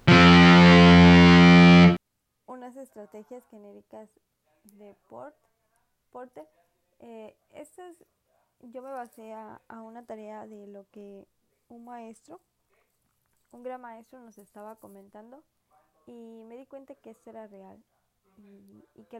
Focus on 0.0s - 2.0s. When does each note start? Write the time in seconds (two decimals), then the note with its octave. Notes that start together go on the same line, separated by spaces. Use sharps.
0.08 F3 C4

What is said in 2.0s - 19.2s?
unas estrategias genéricas de port, porter. Eh, estas yo me basé a, a una tarea de lo que un maestro, un gran maestro nos estaba comentando y me di cuenta que esto era real y, que